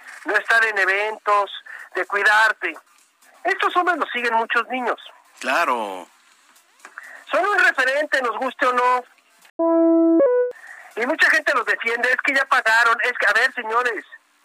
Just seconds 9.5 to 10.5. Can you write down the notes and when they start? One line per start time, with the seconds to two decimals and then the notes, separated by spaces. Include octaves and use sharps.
9.59 E4
10.20 C#5
10.26 B4